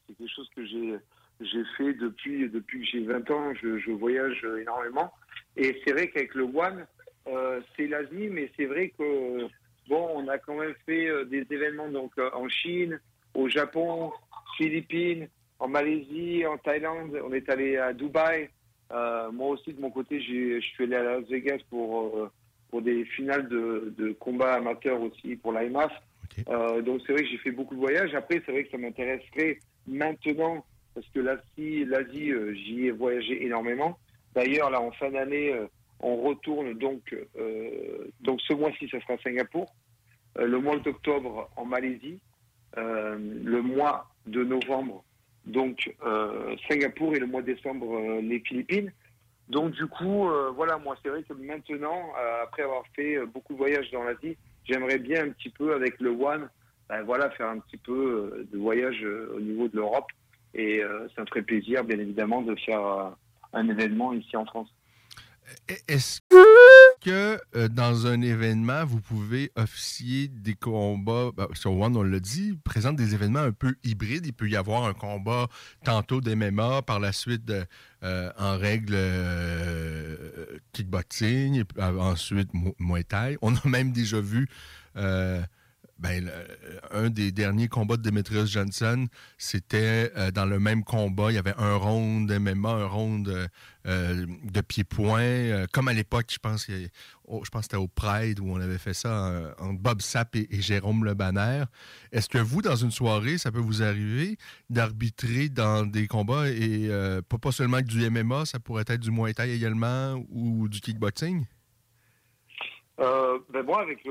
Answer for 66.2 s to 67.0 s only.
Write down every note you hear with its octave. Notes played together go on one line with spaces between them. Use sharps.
F#4
A4
B4
C5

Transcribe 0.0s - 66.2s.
C'est quelque chose que j'ai fait depuis depuis que j'ai 20 ans. Je, voyage énormément. Et c'est vrai qu'avec le One, euh, c'est l'Asie, mais c'est vrai que bon, on a quand même fait euh, des événements donc euh, en Chine, au Japon, Philippines, en Malaisie, en Thaïlande. On est allé à Dubaï. Moi aussi, de mon côté, je suis allé à Las Vegas pour pour des finales de, de combats amateurs aussi pour l'IMAF. Donc c'est vrai que j'ai fait beaucoup de voyages. Après, c'est vrai que ça m'intéresserait maintenant parce que l'Asie, l'Asie, j'y ai voyagé énormément. D'ailleurs, là, en fin d'année, euh, on retourne donc euh, donc ce mois-ci, ça sera à Singapour. Euh, le mois d'octobre en Malaisie. Le mois de novembre, donc Singapour et le mois de décembre les Philippines. Donc du coup, euh, voilà, moi c'est vrai que maintenant, euh, après avoir fait beaucoup de voyages dans l'Asie, j'aimerais bien un petit peu avec le One, ben, voilà, faire un petit peu de voyage au niveau de l'Europe. Et ça me ferait plaisir, bien évidemment, de faire un événement ici en France. Est-ce